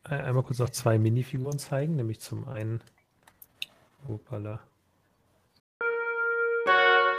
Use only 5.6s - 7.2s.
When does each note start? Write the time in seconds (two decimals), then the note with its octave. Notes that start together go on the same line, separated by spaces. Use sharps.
5.81 A#4
6.67 F#4 C#5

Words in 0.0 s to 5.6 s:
einmal kurz noch zwei Minifiguren zeigen, nämlich zum einen opala,